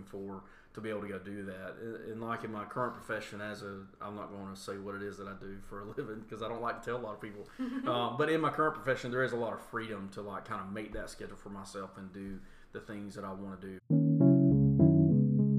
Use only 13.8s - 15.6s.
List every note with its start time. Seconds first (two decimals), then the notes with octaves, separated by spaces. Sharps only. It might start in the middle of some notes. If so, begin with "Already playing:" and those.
13.90 D#3 A#3 C#4
14.20 C#3 F#3 C#4 E4
14.49 C#2 C#3 G#3
14.79 F#2 D#3 F#3 C#4 E4
15.09 C#3 G#3 B3
15.39 C#3 G#3